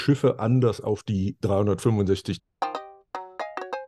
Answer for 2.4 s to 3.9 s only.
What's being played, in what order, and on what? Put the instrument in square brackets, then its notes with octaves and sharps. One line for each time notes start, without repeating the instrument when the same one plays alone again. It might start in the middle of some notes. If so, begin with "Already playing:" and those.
[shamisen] D#3 F3 G5
G4 D#5
F#3
D#5 F5 G#5
F#4 C#5
C5 G#5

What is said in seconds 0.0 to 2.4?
Schiffe anders auf die 365